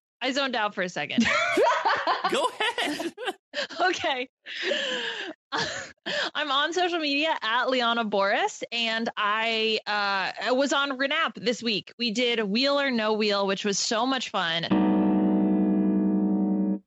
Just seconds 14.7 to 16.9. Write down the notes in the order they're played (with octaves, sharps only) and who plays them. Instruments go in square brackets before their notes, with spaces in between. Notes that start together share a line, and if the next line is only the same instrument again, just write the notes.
[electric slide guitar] F#3 G3 A3 B3 D4 D#4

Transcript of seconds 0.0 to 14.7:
I zoned out for a second. Go ahead. okay. I'm on social media at Liana Boraas, and I uh, was on Renap this week. We did Wheel or No Wheel, which was so much fun.